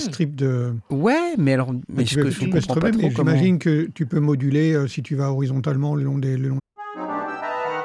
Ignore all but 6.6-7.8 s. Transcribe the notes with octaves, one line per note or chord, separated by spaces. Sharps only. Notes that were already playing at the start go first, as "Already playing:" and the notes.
G#4
F#3 C4 D#4
B2 A3 D4 G4
G5 E6
B4 D#5 E5 A5 A#5
D#3 B4 F#5 F6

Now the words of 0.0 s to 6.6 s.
des strips de. Ouais, mais alors, mais tu peux, que tu je peux comprends pas streamer, trop comment. j'imagine que tu peux moduler euh, si tu vas horizontalement le long des, le long